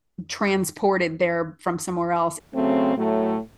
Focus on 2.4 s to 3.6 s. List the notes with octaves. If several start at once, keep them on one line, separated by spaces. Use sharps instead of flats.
C#3 F#3 A3 C4
A2 F#3 A3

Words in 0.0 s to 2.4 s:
transported there from somewhere else.